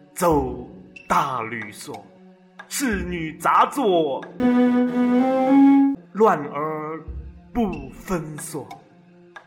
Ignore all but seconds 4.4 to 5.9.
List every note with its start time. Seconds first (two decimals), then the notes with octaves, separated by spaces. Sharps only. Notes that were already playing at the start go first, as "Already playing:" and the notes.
Already playing: B3
4.90 B3
5.18 C4
5.47 C#4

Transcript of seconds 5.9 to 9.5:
乱而不分所。